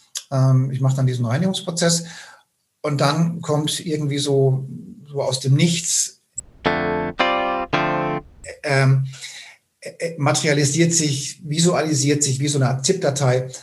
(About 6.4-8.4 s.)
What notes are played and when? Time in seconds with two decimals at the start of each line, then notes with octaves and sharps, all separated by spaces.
6.66 F2 D3 A3
7.20 G3 C4 F4 D5
7.73 D3 F3 A3 C4